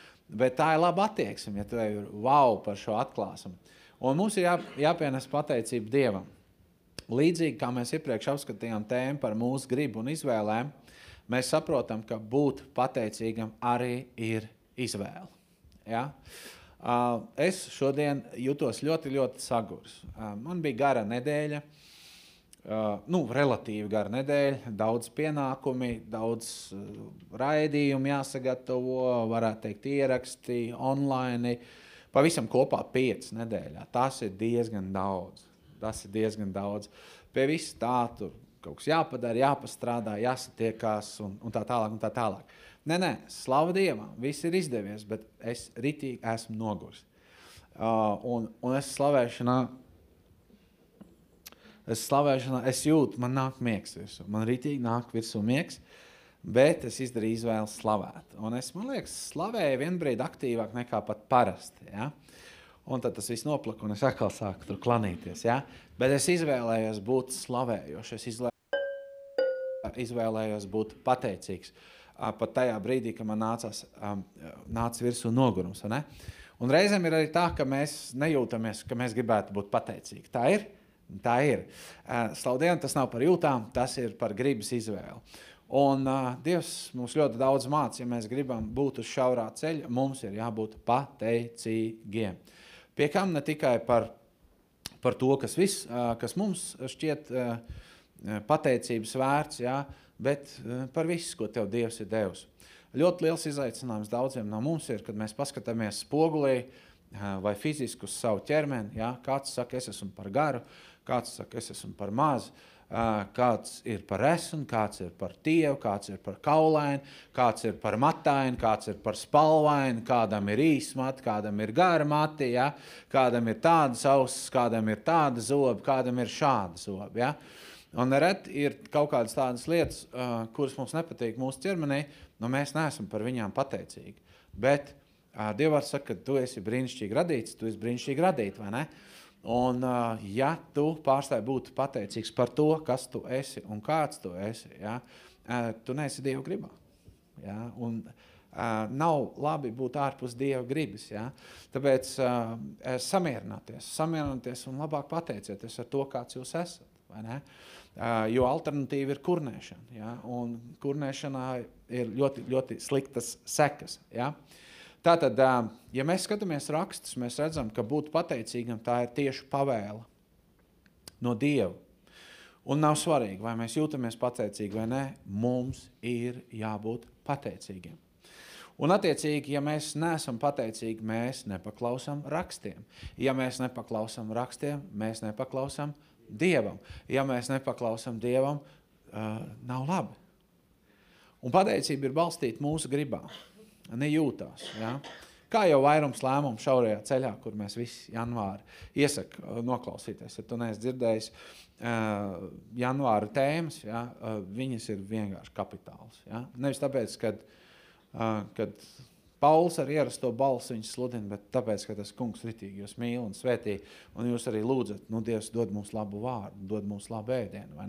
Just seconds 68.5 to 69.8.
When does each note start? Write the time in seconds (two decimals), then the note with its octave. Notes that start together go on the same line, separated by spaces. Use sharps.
68.73 C#5
69.38 C5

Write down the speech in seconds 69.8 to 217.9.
izvēlējos būt pateicīgs. Pat tajā brīdī, kad man nācās, nāca virsū nogurums. Un reizēm ir arī tā, ka mēs nejūtamies, ka mēs gribētu būt pateicīgi. Tā ir. Tā ir. Slaudien, tas nav par jūtām, tas ir par gribas izvēli. Un uh, Dievs mums ļoti daudz mācīja, ja mēs gribam būt uz šaurā ceļa, mums ir jābūt pateicīgiem. Uh, Pie kam ne tikai par, par to, kas, viss, kas mums šķiet pateicības vērts, jā, bet par visu, ko tev Dievs ir devis. Ļoti liels izaicinājums daudziem no mums ir, kad mēs paskatāmies spogulī vai fiziski uz savu ķermeni. Jā, kāds saka, es esmu par garu, kāds saka, es esmu par mazu kāds ir par esmu, kāds ir par tievu, kāds ir par kaulainu, kāds ir par matainu, kāds ir par spalvainu, kādam ir īsa mati, kādam ir gara mati, ja? kādam ir tādas ausis, kādam ir tāda zoba, kādam ir šāda zoba. Ja? Un reti ir kaut kādas tādas lietas, uh, kuras mums nepatīk mūsu ķermenī, nu mēs neesam par viņām pateicīgi. Bet uh, Dievs saka, ka tu esi brīnišķīgi radīts, tu esi brīnišķīgi radīts, vai ne? Uh, Un, ja tu pārstāji būt pateicīgs par to, kas tu esi un kāds tu esi, ja, tu neesi Dieva gribā. Ja, un, Uh, nav labi būt ārpus Dieva gribas. Ja? Tāpēc uh, samierināties, samierināties un labāk pateicieties ar to, kāds jūs esat. Uh, jo alternatīva ir kurnēšana. Ja? Un kurnēšanā ir ļoti, ļoti sliktas sekas. Ja? Tātad, ja mēs skatāmies rakstus, mēs redzam, ka būt pateicīgam tā ir tieši pavēle no Dieva. Un nav svarīgi, vai mēs jūtamies pateicīgi vai nē, mums ir jābūt pateicīgiem. Un, attiecīgi, ja mēs neesam pateicīgi, mēs nepaklausām rakstiem. Ja mēs nepaklausām rakstiem, mēs nepaklausām Dievam. Ja mēs nepaklausām Dievam, uh, nav labi. Un pateicība ir balstīta mūsu gribā nejūtās. Ja? Kā jau vairums lēmumu šaurajā ceļā, kur mēs visi janvāri iesaka noklausīties. Ja tu neesi dzirdējis uh, janvāra tēmas, ja, uh, viņas ir vienkārši kapitāls. Ja? Nevis tāpēc, kad, uh, kad Pauls ar ierasto balsi viņus sludina, bet tāpēc, ka tas kungs ritīgi jūs mīl un svētī, un jūs arī lūdzat, nu Dievs dod mums labu vārdu, dod mums labu ēdienu, vai